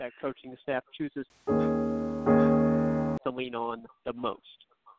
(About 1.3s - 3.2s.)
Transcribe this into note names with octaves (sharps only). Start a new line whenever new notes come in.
D#2 D#3 C#4 G#4
D#2 D#3 C#4 G#4